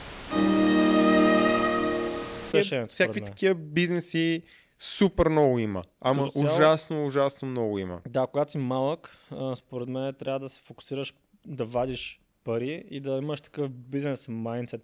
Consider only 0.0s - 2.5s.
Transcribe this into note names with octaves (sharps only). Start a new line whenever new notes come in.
A#2 G3 A#3 C#4 D#4 D#5